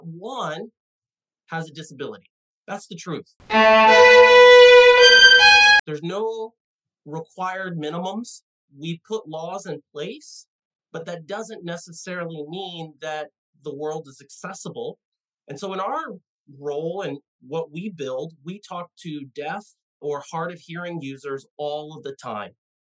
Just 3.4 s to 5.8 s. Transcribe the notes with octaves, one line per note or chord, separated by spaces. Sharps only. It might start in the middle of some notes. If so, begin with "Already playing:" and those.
A3
B4
B4
G6
G#5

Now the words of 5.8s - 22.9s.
There's no required minimums. We put laws in place, but that doesn't necessarily mean that the world is accessible. And so in our role and what we build, we talk to deaf or hard of hearing users all of the time.